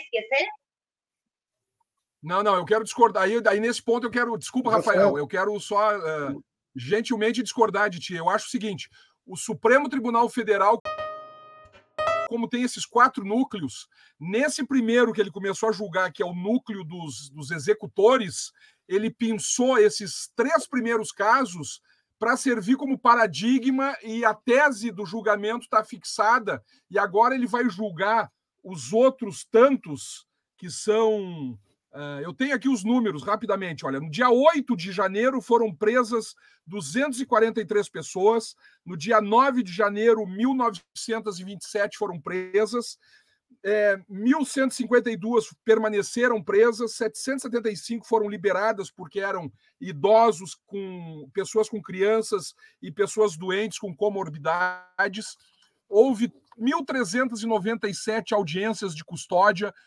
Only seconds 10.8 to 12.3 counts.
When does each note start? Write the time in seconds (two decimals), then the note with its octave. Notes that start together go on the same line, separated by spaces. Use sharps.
10.85 D#5
10.98 D#5
11.98 D#5
12.07 E5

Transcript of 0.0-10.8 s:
esquecer? Não, não, eu quero discordar. Aí, aí nesse ponto eu quero. Desculpa, Rafael, eu quero só uh, gentilmente discordar de ti. Eu acho o seguinte: o Supremo Tribunal Federal,